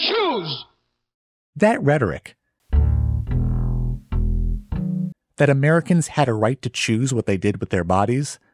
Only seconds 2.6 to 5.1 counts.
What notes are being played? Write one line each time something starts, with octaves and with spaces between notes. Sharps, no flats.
A1 D2
E1 B1
E1
D#3 F#3